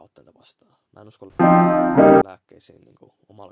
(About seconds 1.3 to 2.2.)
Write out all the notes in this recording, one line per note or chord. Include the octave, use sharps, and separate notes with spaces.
F3 C4 D#4
C#3 G3 A#3 D#4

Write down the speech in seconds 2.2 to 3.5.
lääkkeisiin niin kuin, omalla